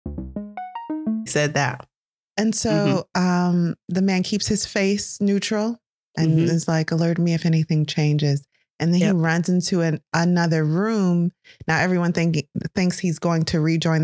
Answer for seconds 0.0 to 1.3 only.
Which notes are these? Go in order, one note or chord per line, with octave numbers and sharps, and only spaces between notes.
D2
C2
G#3
F#5
A#5
D#4
A3